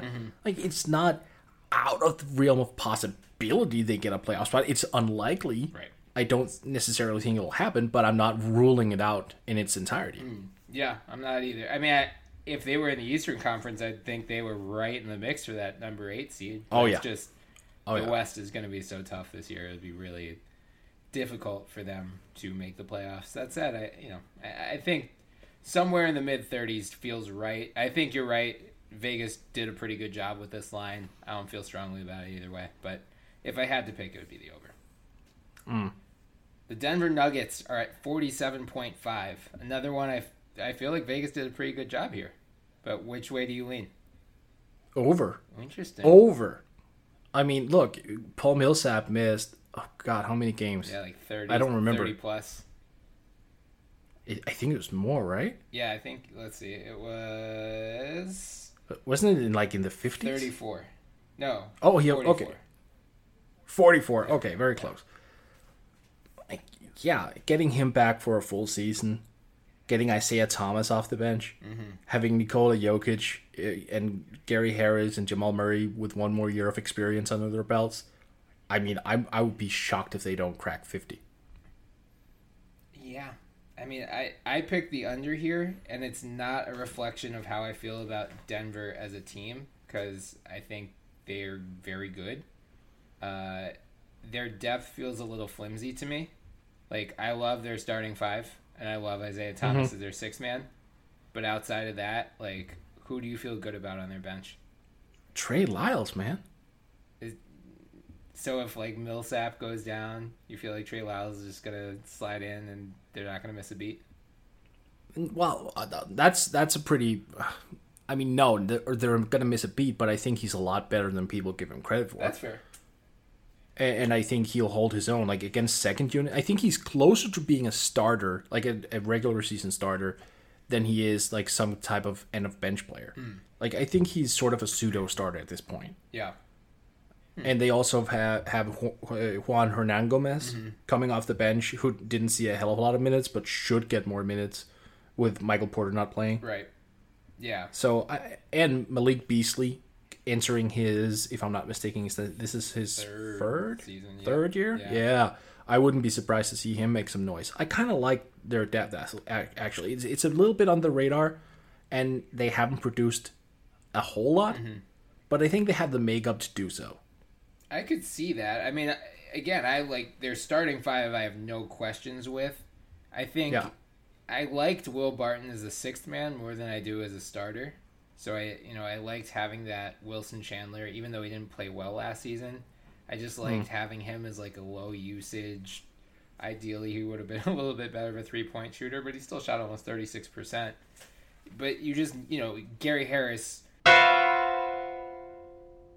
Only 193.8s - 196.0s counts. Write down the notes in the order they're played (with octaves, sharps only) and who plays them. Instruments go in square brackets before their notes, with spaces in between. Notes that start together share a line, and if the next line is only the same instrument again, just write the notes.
[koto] F4 F#4 B4 C5 E5 F5